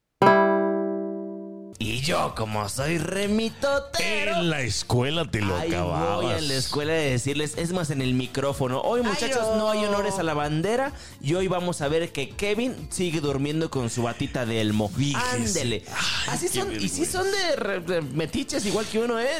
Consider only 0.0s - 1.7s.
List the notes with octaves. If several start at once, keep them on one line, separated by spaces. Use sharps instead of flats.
G3 E4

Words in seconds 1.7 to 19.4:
Y yo como soy remitotero. En la escuela te lo Ahí acababas. voy a la escuela de decirles, es más en el micrófono. Hoy, muchachos, Ay, no hay honores a la bandera. Y hoy vamos a ver que Kevin sigue durmiendo con su batita de elmo. Ándele. Así son, y sí son de, re- de metiches, igual que uno, ¿eh?